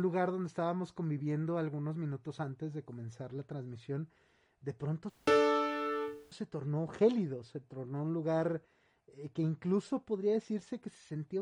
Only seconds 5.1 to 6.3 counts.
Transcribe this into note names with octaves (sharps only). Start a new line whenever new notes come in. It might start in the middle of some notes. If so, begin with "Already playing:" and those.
D4 A4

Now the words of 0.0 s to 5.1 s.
lugar donde estábamos conviviendo algunos minutos antes de comenzar la transmisión. De pronto